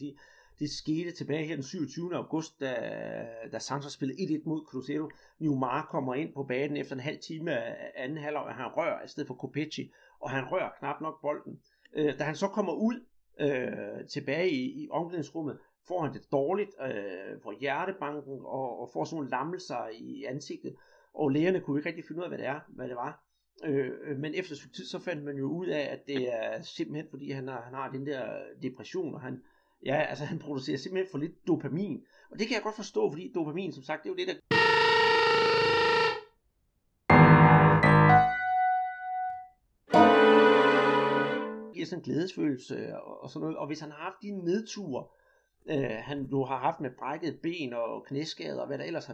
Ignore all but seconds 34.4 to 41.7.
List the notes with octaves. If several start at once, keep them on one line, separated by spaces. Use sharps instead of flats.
A4 A#4
G#1 E2 C7
G#1 B6
F#5
C#3 A3 A#3 C4 D4 D#4 B4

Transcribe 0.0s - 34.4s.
sige. Det skete tilbage her den 27. august, da, da Santos spillede 1-1 mod Cruzeiro. Neymar kommer ind på banen efter en halv time af anden halvleg, og han rører i stedet for Copetti, og han rører knap nok bolden. Øh, da han så kommer ud øh, tilbage i, i omklædningsrummet, får han det dårligt, øh, får hjertebanken og, og får sådan nogle lammelser i ansigtet. og lægerne kunne ikke rigtig finde ud af, hvad det er, hvad det var. Øh, øh, men efter tid, så fandt man jo ud af, at det er simpelthen, fordi han har, han har den der depression, og han, ja, altså han producerer simpelthen for lidt dopamin. Og det kan jeg godt forstå, fordi dopamin, som sagt, det er jo det, der